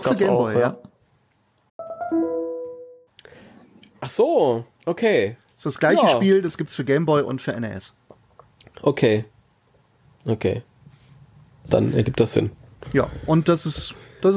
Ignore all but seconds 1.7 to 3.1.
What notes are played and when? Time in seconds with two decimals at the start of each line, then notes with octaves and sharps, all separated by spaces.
1.79 E5
1.90 E5
2.01 F5
2.12 E4
2.22 B4